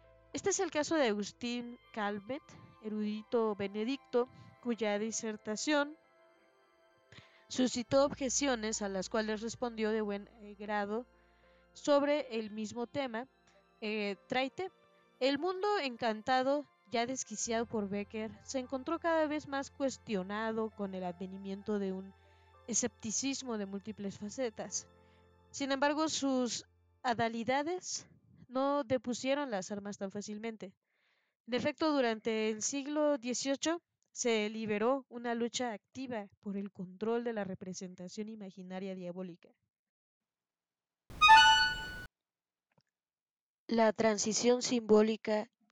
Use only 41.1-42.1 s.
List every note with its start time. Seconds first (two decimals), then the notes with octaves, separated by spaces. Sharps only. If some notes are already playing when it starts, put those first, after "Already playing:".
41.22 D#6
41.29 A5
41.36 F#6